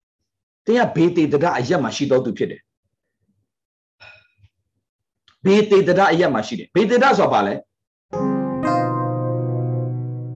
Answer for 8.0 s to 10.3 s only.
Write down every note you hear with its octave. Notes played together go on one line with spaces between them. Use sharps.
D3 F3 G3 C4 G#4 C5
B2 B3 D#4 F4 C5 D#5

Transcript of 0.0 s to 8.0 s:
တင်းကဘေတေတရအရက်မှာရှိတော်သူဖြစ်တယ်ဘေတေတရအရက်မှာရှိတယ်ဘေတေတရဆိုတာဘာလဲ